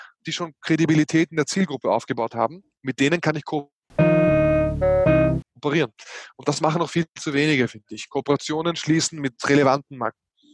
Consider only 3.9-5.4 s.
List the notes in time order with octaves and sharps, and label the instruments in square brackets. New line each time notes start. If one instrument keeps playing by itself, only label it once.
[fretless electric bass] D#3 F3 [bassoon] D#4
[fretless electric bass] D1 D3
[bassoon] F#3
[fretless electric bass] C2 C3 E3 [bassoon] D#4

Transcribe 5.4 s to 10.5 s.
kooperieren. Und das machen noch viel zu wenige, finde ich. Kooperationen schließen mit relevanten Marken.